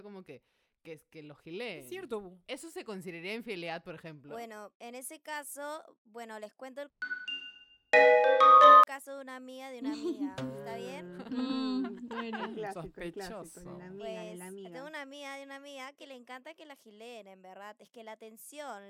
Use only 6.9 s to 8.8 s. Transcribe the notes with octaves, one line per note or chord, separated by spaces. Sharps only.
F#6
F7
B4 D#5 G#5 B6 D#7
C5
C#6 D#6
D5 C6 D#6